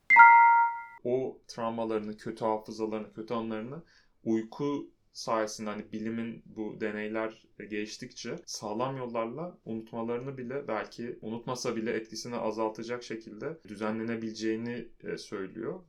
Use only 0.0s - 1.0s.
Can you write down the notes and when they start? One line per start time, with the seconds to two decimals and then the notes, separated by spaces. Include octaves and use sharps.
0.10 C7
0.13 B6
0.16 A#5
0.19 F6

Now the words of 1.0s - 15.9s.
o travmalarını, kötü hafızalarını, kötü anlarını uyku sayesinde hani bilimin bu deneyler geliştikçe sağlam yollarla unutmalarını bile belki unutmasa bile etkisini azaltacak şekilde düzenlenebileceğini e, söylüyor.